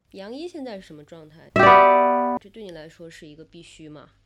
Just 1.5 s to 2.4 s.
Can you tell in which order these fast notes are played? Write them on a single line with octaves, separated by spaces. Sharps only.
E5 G4 D5 B3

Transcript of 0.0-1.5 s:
杨一现在是什么状态？